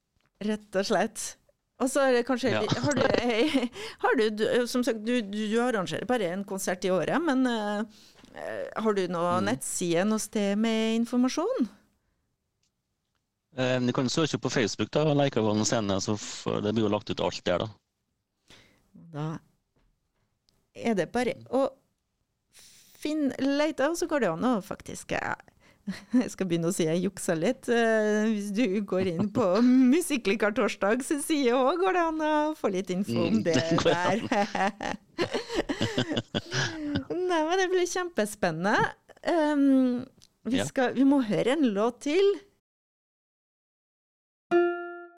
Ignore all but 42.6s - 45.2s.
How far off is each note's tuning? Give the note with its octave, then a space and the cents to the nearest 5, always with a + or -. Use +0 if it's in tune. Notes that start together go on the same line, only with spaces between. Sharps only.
F4 -5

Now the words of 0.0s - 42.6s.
Rett og slett. Og så er det kanskje Ja. Har du, har du, Som sagt, du, du, arrangerer bare en konsert i året, men eh, har du noe Mm. nettside noe sted med informasjon? Eh, Du kan søke på Facebook, da, Leikavollen scene, så det blir jo lagt ut alt der, da. Da er det bare å finne leita, så går det an å faktisk Jeg skal begynne å si jeg juksa litt. Eh, Hvis du går inn på Musikklikar torsdags side òg, går det an å få litt info om Mm, det det der. Nei, men det blir kjempespennende. Um, vi, skal, vi må høre en låt til